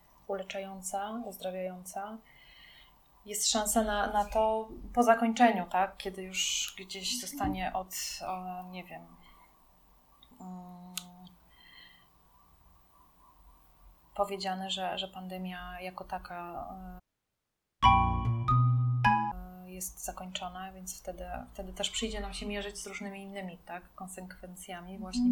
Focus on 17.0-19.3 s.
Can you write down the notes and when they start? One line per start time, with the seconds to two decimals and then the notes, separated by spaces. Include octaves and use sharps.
17.83 A#1 F2 G5 B5 C#6
18.25 A#2
18.48 B2 C4 D#6
19.04 A3 E4 G#5 B5 G#6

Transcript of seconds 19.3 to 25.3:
e, jest zakończona, więc wtedy, wtedy też przyjdzie nam się mierzyć z różnymi innymi tak, konsekwencjami, właśnie mhm.